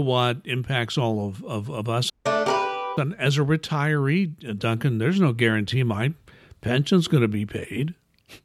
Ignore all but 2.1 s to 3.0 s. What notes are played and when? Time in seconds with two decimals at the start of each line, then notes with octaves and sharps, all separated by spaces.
2.26 A3 D4
2.46 G4 A#4 B4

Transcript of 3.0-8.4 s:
And as a retiree, uh, Duncan, there's no guarantee my pension's going to be paid.